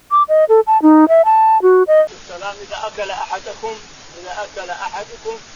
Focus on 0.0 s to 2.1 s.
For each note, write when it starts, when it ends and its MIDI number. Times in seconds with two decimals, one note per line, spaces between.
0.11 0.23 86
0.29 0.45 75
0.49 0.60 69
0.67 0.80 81
0.82 1.08 63
1.08 1.25 76
1.25 1.61 81
1.62 1.83 66
1.87 2.01 75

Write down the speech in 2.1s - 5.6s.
والسلام إذا أكل أحدكم إذا أكل أحدكم